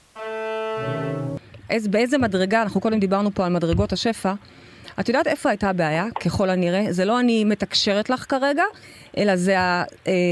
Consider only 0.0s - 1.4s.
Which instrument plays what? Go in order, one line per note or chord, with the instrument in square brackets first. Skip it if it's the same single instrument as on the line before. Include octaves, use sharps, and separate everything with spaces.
[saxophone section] A3
[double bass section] C3 D#3 C#4